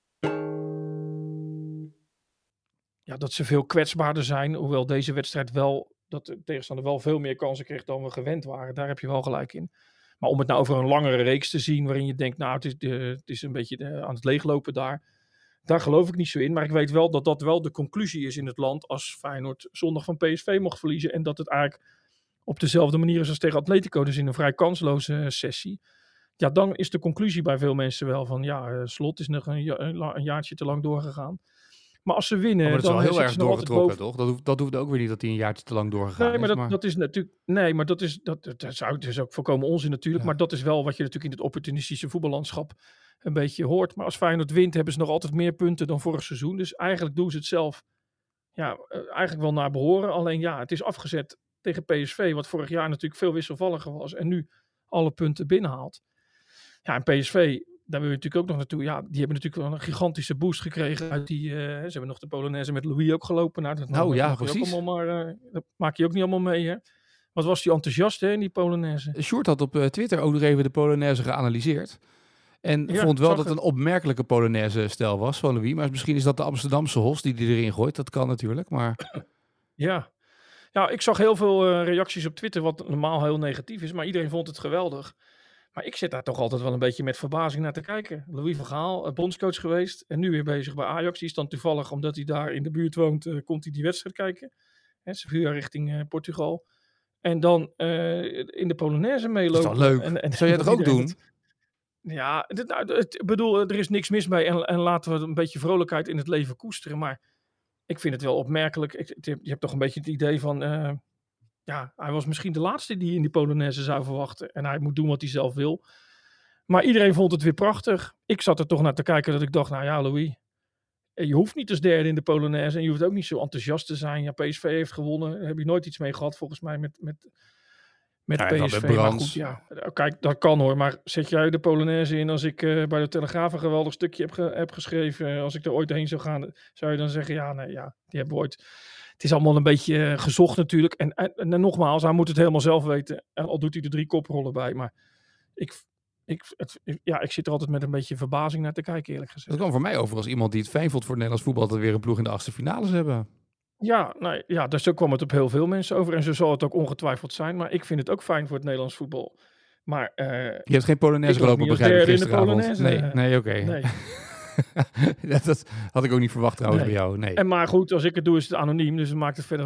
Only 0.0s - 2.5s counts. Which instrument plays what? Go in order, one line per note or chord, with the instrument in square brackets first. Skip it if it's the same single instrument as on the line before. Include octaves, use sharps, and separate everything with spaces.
[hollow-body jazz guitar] D#3 G#4 C#5 A5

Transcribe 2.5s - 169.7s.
ja, dat ze veel kwetsbaarder zijn. Hoewel deze wedstrijd wel, dat de tegenstander wel veel meer kansen kreeg dan we gewend waren. Daar heb je wel gelijk in. Maar om het nou over een langere reeks te zien, waarin je denkt, nou, het is, het is een beetje aan het leeglopen daar. Daar geloof ik niet zo in. Maar ik weet wel dat dat wel de conclusie is in het land als Feyenoord zondag van PSV mocht verliezen. En dat het eigenlijk op dezelfde manier is als tegen Atletico, dus in een vrij kansloze eh, sessie. Ja, dan is de conclusie bij veel mensen wel van ja, eh, slot is nog een, een jaartje te lang doorgegaan. Maar als ze winnen, oh, maar dat is wel heel erg doorgetrokken, toch? Dat hoeft, dat hoeft ook weer niet dat hij een jaartje te lang doorgegaan nee, maar is. Dat, dat is natuurlijk, nee, maar dat is, dat, dat, zou, dat is ook voorkomen onzin natuurlijk. Ja. Maar dat is wel wat je natuurlijk in het opportunistische voetballandschap een beetje hoort. Maar als Feyenoord wint, hebben ze nog altijd meer punten dan vorig seizoen. Dus eigenlijk doen ze het zelf ja, eh, eigenlijk wel naar behoren. Alleen ja, het is afgezet tegen PSV, wat vorig jaar natuurlijk veel wisselvalliger was en nu alle punten binnenhaalt. Ja, en PSV, daar wil je natuurlijk ook nog naartoe. Ja, die hebben natuurlijk wel een gigantische boost gekregen uit die. Uh, ze hebben nog de Polonaise met Louis ook gelopen. Nou, dat nou ja, precies. Maar, uh, dat maak je ook niet allemaal mee, hè? Wat was die enthousiast hè, in die Polonaise? Short had op uh, Twitter ook nog even de Polonaise geanalyseerd. En ja, vond wel dat het een opmerkelijke Polonaise stijl was van Louis. Maar misschien is dat de Amsterdamse hos die die erin gooit. Dat kan natuurlijk, maar... Ja, ja, ik zag heel veel uh, reacties op Twitter, wat normaal heel negatief is, maar iedereen vond het geweldig. Maar ik zit daar toch altijd wel een beetje met verbazing naar te kijken. Louis van Gaal, uh, bondscoach geweest en nu weer bezig bij Ajax. Die is dan toevallig, omdat hij daar in de buurt woont, uh, komt hij die wedstrijd kijken. Hè, Sevilla richting Portugal. En dan in de Polonaise meelopen. Dat is leuk? En, en, Zou jij dat ook doen? Het, ja, nou, het, bedoel, er is niks mis mee en, en laten we een beetje vrolijkheid in het leven koesteren. Maar ik vind het wel opmerkelijk. Je hebt toch een beetje het idee van. Uh, ja, hij was misschien de laatste die in die Polonaise zou verwachten. En hij moet doen wat hij zelf wil. Maar iedereen vond het weer prachtig. Ik zat er toch naar te kijken dat ik dacht, nou ja, Louis. Eh, je hoeft niet als derde in de Polonaise. En je hoeft ook niet zo enthousiast te zijn. Ja, PSV heeft gewonnen. Daar heb je nooit iets mee gehad, volgens mij, met, met, met ja, PSV. Maar goed, ja. Kijk, dat kan hoor. Maar zet jij de Polonaise in als ik uh, bij de Telegraaf een geweldig stukje heb, ge heb geschreven. Uh, als ik er ooit heen zou gaan, zou je dan zeggen, ja, nee, ja, die hebben we ooit. Het is allemaal een beetje uh, gezocht natuurlijk. En, en, en, nogmaals, hij moet het helemaal zelf weten. En al doet hij er drie koprollen bij. Maar ik, ik, het, ja, ik zit er altijd met een beetje verbazing naar te kijken, eerlijk gezegd. Dat kwam voor mij over als iemand die het fijn vond voor het Nederlands voetbal... dat we weer een ploeg in de achtste finales hebben. Ja, nou, ja, dus zo kwam het op heel veel mensen over. En zo zal het ook ongetwijfeld zijn. Maar ik vind het ook fijn voor het Nederlands voetbal. Maar, uh, je hebt geen Polonaise gelopen, begrijp ik, gisteravond. Nee, nee oké. Okay. Nee. dat, dat, had ik ook niet verwacht trouwens nee. bij jou. Nee. En maar goed, als ik het doe is het anoniem, dus het maakt het verder